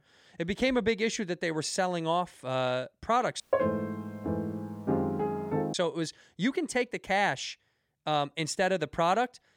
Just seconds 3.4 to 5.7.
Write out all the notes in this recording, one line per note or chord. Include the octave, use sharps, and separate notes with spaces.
C#5
G#2 E3 A3 C5
G#2 E3 A3
F#2 D#3 G#3 C4 F4 G4
G#4
D#3 G#3 C4 F4 A4